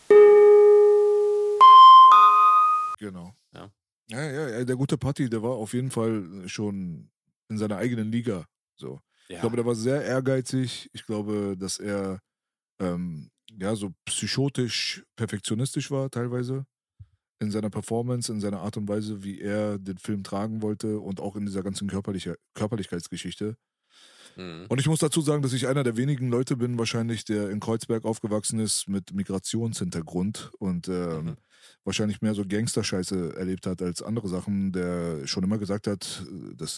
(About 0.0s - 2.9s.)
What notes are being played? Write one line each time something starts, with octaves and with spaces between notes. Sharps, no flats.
G#4
C6
D#6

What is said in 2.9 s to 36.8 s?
Genau. Ja. Ja, ja, ja, der gute Patti, der war auf jeden Fall schon in seiner eigenen Liga. So. Ja, Ich glaube, der war sehr ehrgeizig. Ich glaube, dass er ähm, ja so psychotisch perfektionistisch war teilweise in seiner Performance, in seiner Art und Weise, wie er den Film tragen wollte und auch in dieser ganzen körperliche, Körperlichkeitsgeschichte. Mhm. Und ich muss dazu sagen, dass ich einer der wenigen Leute bin, wahrscheinlich, der in Kreuzberg aufgewachsen ist mit Migrationshintergrund und ähm, Mhm. Wahrscheinlich mehr so Gangster-Scheiße erlebt hat als andere Sachen, der schon immer gesagt hat, dass